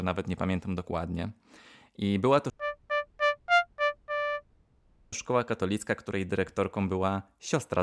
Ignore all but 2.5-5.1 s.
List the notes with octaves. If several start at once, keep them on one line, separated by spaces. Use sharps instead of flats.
D5
D5
D5
F5
D5
D5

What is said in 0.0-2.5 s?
nawet nie pamiętam dokładnie. I była to